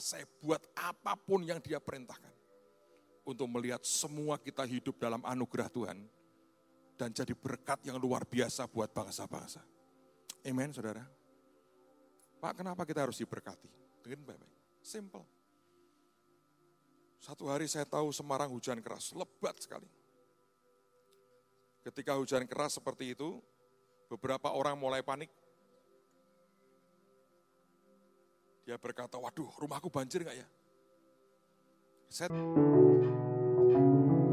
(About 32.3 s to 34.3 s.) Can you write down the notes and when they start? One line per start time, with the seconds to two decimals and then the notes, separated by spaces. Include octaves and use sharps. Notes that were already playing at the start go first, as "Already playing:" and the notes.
Already playing: E3
32.56 D3
32.73 B2
33.58 B2
33.75 C#3
33.92 D3
34.09 E3